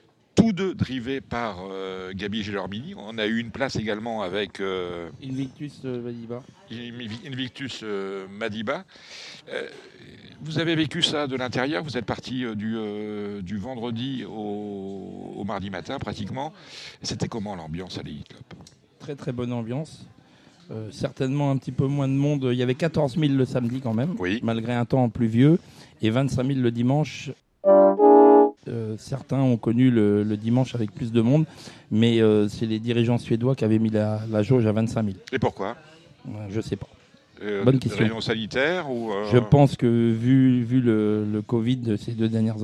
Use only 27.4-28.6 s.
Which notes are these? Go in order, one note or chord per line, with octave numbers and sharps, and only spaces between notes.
G3 D4 F4 D5
A#3 D4 E4 G#4